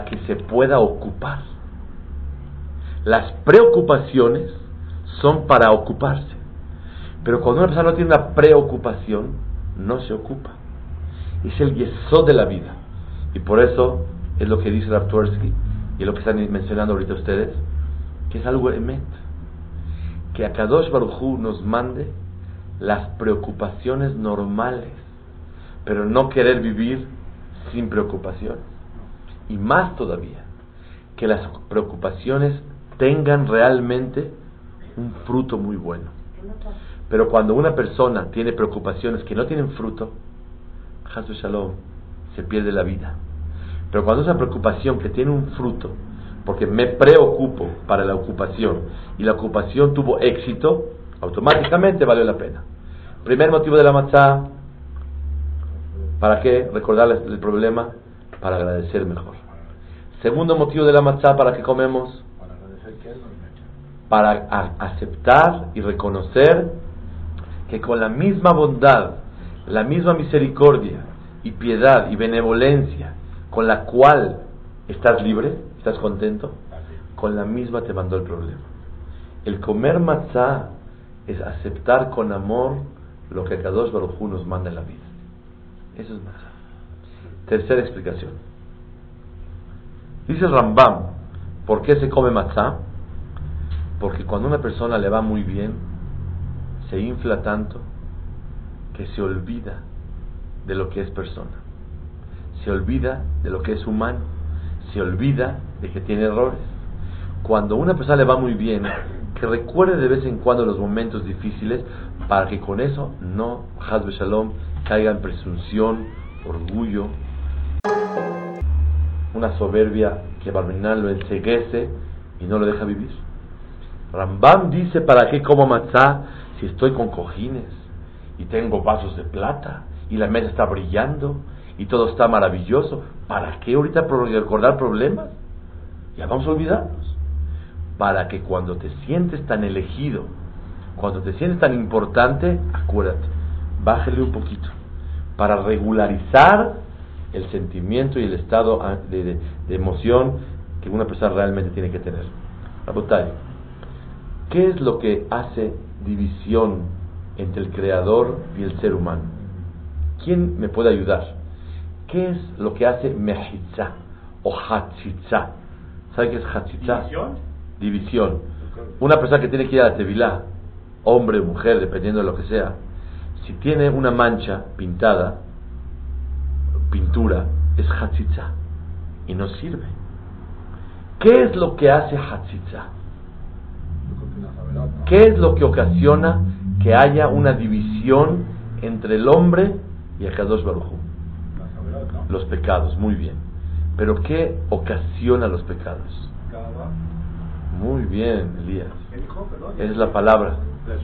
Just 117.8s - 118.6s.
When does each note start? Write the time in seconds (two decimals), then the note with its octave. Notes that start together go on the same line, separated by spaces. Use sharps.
117.85 G#3 G#4 D#5 G#5 B5
118.16 F3 C5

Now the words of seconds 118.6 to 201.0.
una soberbia que Barminal lo enseguece y no lo deja vivir. Rambam dice, ¿para qué como matzá si estoy con cojines y tengo vasos de plata y la mesa está brillando y todo está maravilloso? ¿Para qué ahorita recordar problemas? Ya vamos a olvidarnos. Para que cuando te sientes tan elegido Cuando te sientes tan importante, acuérdate, bájale un poquito para regularizar el sentimiento y el estado de, emoción que una persona realmente tiene que tener. ¿qué es lo que hace división entre el creador y el ser humano? ¿Quién me puede ayudar? ¿Qué es lo que hace mejitza o hatzitza? ¿Sabe qué es hatzitza? ¿División? División. Una persona que tiene que ir a la tevilá, hombre o mujer, dependiendo de lo que sea, si tiene una mancha pintada, pintura, es hatzitza y no sirve. ¿Qué es lo que hace hatzitza? ¿Qué es lo que ocasiona que haya una división entre el hombre y el Kadosh Baruj Los pecados, muy bien. Pero ¿qué ocasiona los pecados? Muy bien, Elías. Esa es la palabra.